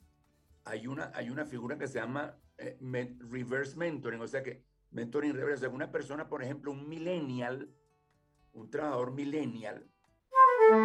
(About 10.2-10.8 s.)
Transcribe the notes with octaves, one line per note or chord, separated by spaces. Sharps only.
C5
B4
A4
A3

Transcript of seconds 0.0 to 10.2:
hay una, hay una figura que se llama eh, reverse mentoring, o sea que mentoring reverse, una persona, por ejemplo, un millennial, un trabajador millennial,